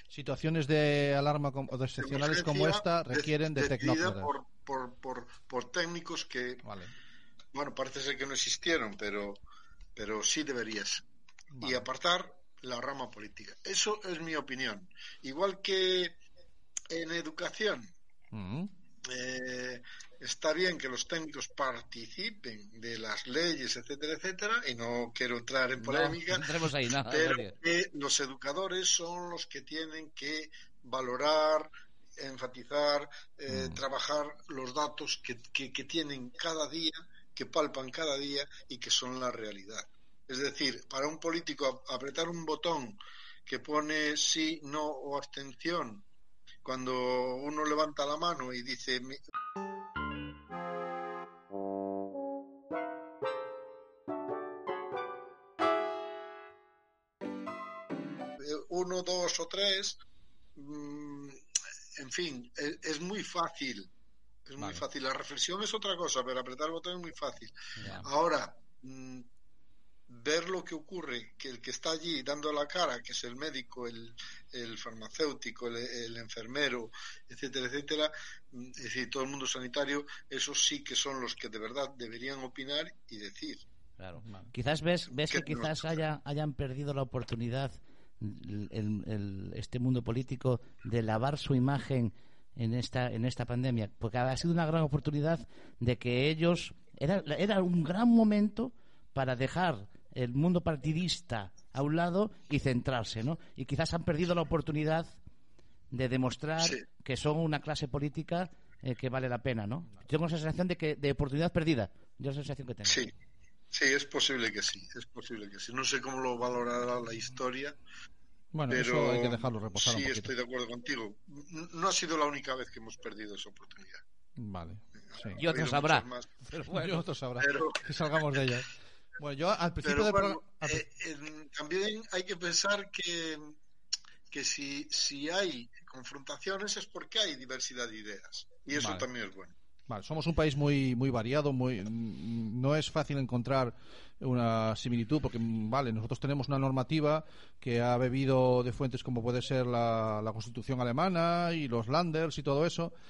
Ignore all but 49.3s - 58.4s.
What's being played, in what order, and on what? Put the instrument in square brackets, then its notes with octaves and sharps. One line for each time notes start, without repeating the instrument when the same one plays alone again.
[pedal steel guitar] D#6 F#6
[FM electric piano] G3 G#4 [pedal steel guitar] A5
[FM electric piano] D2 D3 [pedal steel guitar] B5 C6 F6
[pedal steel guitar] B4 C#5
[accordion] F3 C4 G#4
[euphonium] G2
C#4
[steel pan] D#4 B4 E5 F5 C#6
G#4 A4 C5 A#5 D6 E6
D4 F#4 E5
F#4 G4 A4 D5
F#4 G#4 C#5 A5 B5 C6
G4 B4 F#5 D6
[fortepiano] E4 F#4 G#4 E5 D6
[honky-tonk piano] G3 B3 D4
E5 C6 D#6
D3 E3 G3 C4 C#4
C4 D5 F#5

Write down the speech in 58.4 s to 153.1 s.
uno, dos o tres, mm, en fin, es, es muy fácil. Es muy fácil. La reflexión es otra cosa, pero apretar el botón es muy fácil. Ahora, mm, ver lo que ocurre, que el que está allí dando la cara, que es el médico, el, el farmacéutico, el, el enfermero, etcétera, etcétera, mm, es decir, todo el mundo sanitario, esos sí que son los que de verdad deberían opinar y decir. Claro. Quizás ves, ves que Que no- quizás haya, hayan perdido la oportunidad el- el- el- este mundo político de lavar su imagen en esta en esta pandemia, porque ha sido una gran oportunidad de que ellos era era un gran momento para dejar el mundo partidista a un lado y centrarse, ¿no? Y quizás han perdido la oportunidad de demostrar Sí. que son una clase política eh, que vale la pena, ¿no? Tengo la sensación de que de oportunidad perdida. Yo la sensación que tengo. Sí, sí, es posible que sí, es posible que sí. No sé cómo lo valorará la historia, Bueno, pero eso hay que dejarlo reposar sí un estoy de acuerdo contigo. No ha sido la única vez que hemos perdido esa oportunidad. Vale. Sí. Y otros habrá. más. Pero Yo bueno. otro sabrá. Pero- Que salgamos de ella. Bueno, yo al principio Pero bueno, eh, también hay que pensar que, que si, si hay confrontaciones es porque hay diversidad de ideas. Y eso Vale. también es bueno. Vale, somos un país muy muy variado, muy mm, no es fácil encontrar una similitud porque mm, vale, nosotros tenemos una normativa que ha bebido de fuentes como puede ser la, Constitución alemana y los Landers y todo eso,